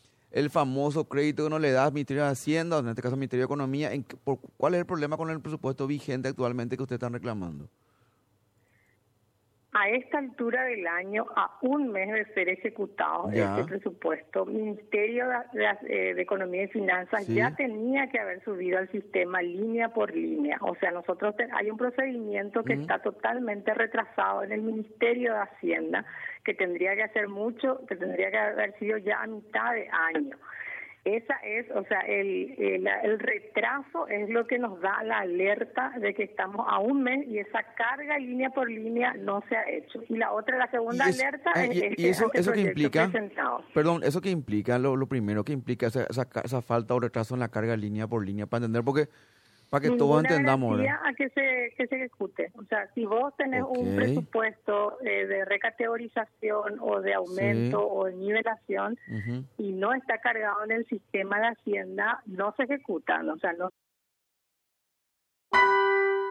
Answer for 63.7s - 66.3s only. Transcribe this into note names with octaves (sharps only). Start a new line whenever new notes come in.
G4 B5 F#6 B6